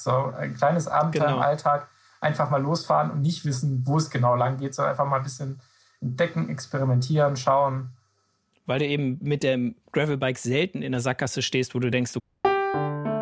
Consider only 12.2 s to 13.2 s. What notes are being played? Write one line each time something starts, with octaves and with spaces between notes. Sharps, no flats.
G4
D3
A3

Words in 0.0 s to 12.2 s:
So ein kleines Abenteuer genau. im Alltag, einfach mal losfahren und nicht wissen, wo es genau lang geht, sondern einfach mal ein bisschen entdecken, experimentieren, schauen weil du eben mit dem Gravelbike selten in der Sackgasse stehst, wo du denkst, du